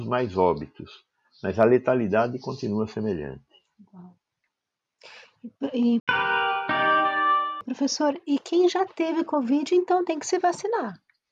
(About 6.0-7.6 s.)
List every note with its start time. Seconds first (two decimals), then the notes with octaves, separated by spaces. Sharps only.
6.09 G4 A#4 B4
6.69 D#4 G4 D5
7.05 D5